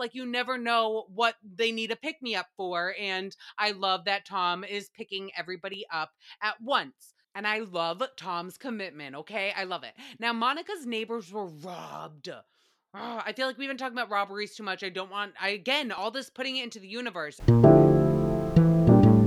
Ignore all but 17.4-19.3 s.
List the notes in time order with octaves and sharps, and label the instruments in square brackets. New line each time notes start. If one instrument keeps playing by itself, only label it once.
[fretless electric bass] A#2
[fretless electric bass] D3 [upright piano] F3 A3 E4 G4
[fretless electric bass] E3
[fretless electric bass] A#2 [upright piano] G3 D4 G4
[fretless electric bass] A2